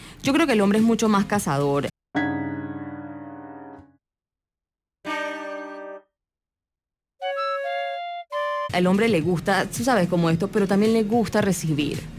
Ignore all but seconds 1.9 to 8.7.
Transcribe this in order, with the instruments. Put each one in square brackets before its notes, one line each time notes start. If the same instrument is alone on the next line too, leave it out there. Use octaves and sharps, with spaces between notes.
[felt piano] G2 C#3 D#4 F#5 G#6 B6
[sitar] G3 D4 D#4
[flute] C#5 [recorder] F#5
[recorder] E6
F5
[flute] D5 [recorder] C6